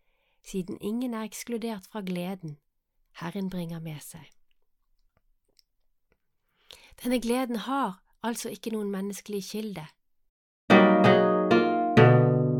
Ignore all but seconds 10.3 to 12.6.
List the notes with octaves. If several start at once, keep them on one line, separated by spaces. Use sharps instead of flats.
F#3 G3 A#3 D#4
F#3 D#4 G#4
A#3 F4
B2 D3 B3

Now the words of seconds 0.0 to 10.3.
siden ingen er ekskludert fra gleden Herren bringer med seg. Denne gleden har altså ikke noen menneskelig kilde,